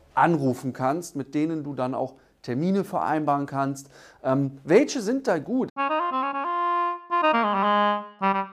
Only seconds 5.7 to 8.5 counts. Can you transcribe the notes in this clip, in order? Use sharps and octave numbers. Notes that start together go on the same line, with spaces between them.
C#4
D#4
F4
C4
C#4
C#4
F4
F4
D#4
A#3
G#3
G3
G#3
G3
G3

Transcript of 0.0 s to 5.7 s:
anrufen kannst, mit denen du dann auch Termine vereinbaren kannst. Ähm, welche sind da gut?